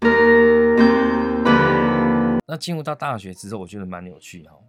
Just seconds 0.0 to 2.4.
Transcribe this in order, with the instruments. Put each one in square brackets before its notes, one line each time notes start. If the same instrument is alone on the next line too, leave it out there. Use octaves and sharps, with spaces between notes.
[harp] D#2 A#4
D#2 C4 G6
D#2 D3 F3 G4 B4 B5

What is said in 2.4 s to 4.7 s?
那进入到大学之后，我觉得蛮有趣哈。